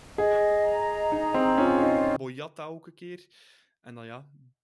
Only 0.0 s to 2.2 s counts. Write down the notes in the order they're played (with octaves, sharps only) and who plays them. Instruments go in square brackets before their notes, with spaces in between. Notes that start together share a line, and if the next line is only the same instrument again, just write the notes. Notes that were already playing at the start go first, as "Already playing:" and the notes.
[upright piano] G#4 [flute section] D#5
[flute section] A#5
[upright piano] D#4 [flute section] G#4
[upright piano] C4
[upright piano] C#4 [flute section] F4
[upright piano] D#4